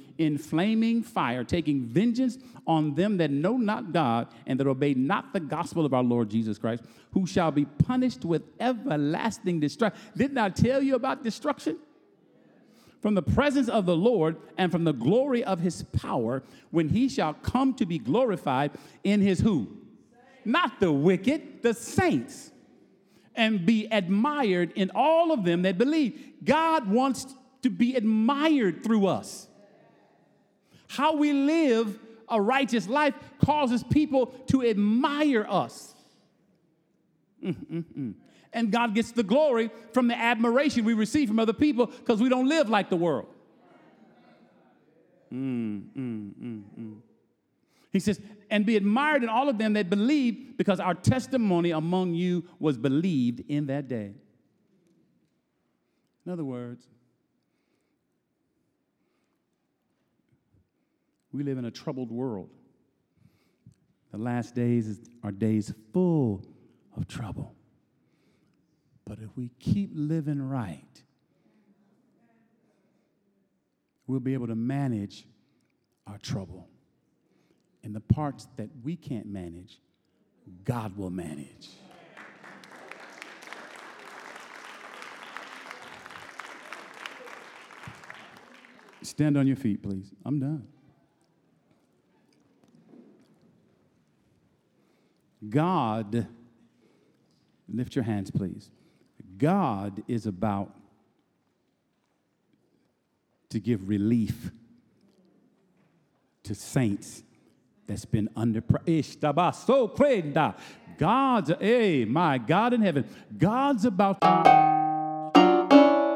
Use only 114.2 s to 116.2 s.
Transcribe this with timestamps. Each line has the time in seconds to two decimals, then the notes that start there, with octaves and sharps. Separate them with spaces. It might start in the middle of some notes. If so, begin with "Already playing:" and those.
114.22 E3 F#3
114.45 D#3 F#5
115.35 F#3 D4 F4 A#5
115.71 C#4 D4 E4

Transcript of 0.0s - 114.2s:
in flaming fire, taking vengeance on them that know not God and that obey not the gospel of our Lord Jesus Christ, who shall be punished with everlasting destruction. Didn't I tell you about destruction? From the presence of the Lord and from the glory of his power, when he shall come to be glorified in his who? Not the wicked, the saints and be admired in all of them that believe. God wants to be admired through us. How we live a righteous life causes people to admire us. Mm-mm-mm. And God gets the glory from the admiration we receive from other people because we don't live like the world. Mm, mm, mm, mm. He says, and be admired in all of them that believe, because our testimony among you was believed in that day. In other words, we live in a troubled world. The last days are days full of trouble. But if we keep living right, we'll be able to manage our trouble. And the parts that we can't manage, God will manage. Stand on your feet, please. I'm done. God, lift your hands, please. God is about to give relief to saints that's been under. God's, hey, my God in heaven, God's about